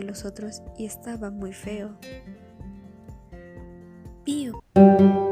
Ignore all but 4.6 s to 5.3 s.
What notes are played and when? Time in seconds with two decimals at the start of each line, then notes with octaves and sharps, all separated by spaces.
4.76 G3
4.99 G3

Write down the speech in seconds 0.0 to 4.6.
los otros y estaba muy feo. Pío,